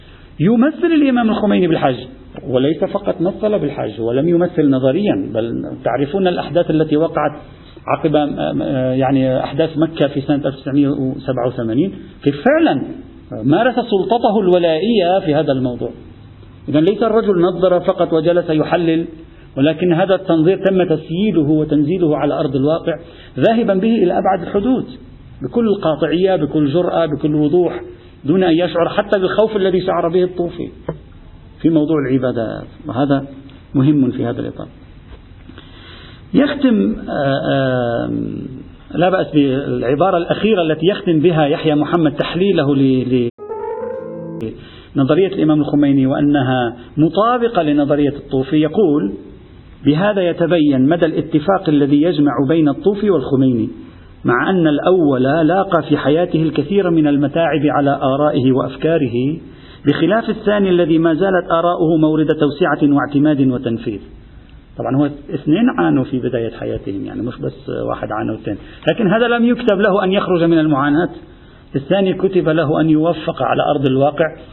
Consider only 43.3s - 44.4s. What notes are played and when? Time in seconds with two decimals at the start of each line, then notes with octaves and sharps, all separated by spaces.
43.38 G#4
43.49 A4
43.59 A#4
43.69 B4
43.80 A3 C5
43.98 E3
44.15 E3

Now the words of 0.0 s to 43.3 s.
يمثل الإمام الخميني بالحج. وليس فقط مثل بالحج ولم يمثل نظريا بل تعرفون الأحداث التي وقعت عقب يعني أحداث مكة في سنة 1987 كيف فعلا مارس سلطته الولائية في هذا الموضوع. إذا ليس الرجل نظر فقط وجلس يحلل ولكن هذا التنظير تم تسييله وتنزيله على أرض الواقع ذاهبا به إلى أبعد الحدود بكل قاطعية بكل جرأة بكل وضوح دون أن يشعر حتى بالخوف الذي شعر به الطوفي في موضوع العبادات. وهذا مهم في هذا الإطار. يختم آه، آه، لا بأس بالعبارة الأخيرة التي يختم بها يحيى محمد تحليله